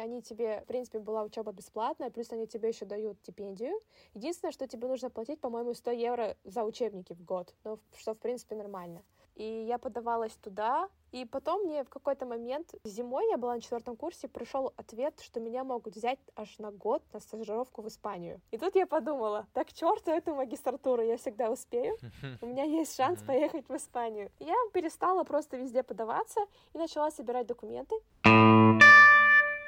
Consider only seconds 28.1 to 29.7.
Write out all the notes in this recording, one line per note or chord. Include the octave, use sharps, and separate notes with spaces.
A2
D5